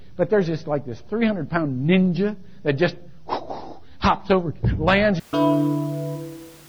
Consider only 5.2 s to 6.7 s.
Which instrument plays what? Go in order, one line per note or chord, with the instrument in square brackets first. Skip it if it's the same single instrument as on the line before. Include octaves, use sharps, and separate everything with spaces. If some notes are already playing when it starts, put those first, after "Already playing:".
[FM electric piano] D3 E4 B4